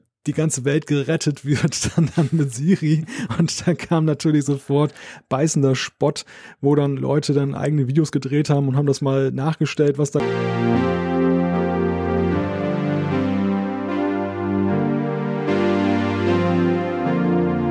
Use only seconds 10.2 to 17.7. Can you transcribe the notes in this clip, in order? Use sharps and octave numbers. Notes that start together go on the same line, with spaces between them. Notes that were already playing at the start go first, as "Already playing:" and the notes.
Already playing: A#2 F3 A#3 G4
F2 F3 C4 G4
F2 F3 A#3 G4
G2 D3 F3 D4
G2 G3 C4
G2 G3 D4 F4
D3 G3 A#3
G2 G3 A#3 D4 F4
G2 F3 C4 F4
F2 D3 F3 A#3 F4